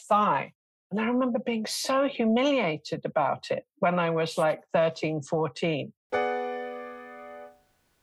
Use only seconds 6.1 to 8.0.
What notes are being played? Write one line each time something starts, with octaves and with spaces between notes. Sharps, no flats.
B3 G#4 D5 F#5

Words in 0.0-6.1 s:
thigh. And I remember being so humiliated about it when I was like 13, 14.